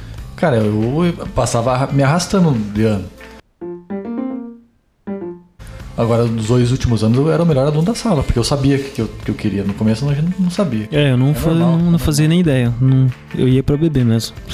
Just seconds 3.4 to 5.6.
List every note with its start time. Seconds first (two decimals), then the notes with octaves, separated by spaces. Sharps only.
3.61 F3
3.90 G3
4.05 A#3
4.18 C4
4.30 A#3
5.07 G3
5.21 F3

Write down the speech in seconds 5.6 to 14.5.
Agora, nos dois últimos anos, eu era o melhor aluno da sala, porque eu sabia o que eu, que eu queria. No começo, a gente não sabia. É, eu não, normal, não, é fazia nem ideia. Não- eu ia pra beber mesmo.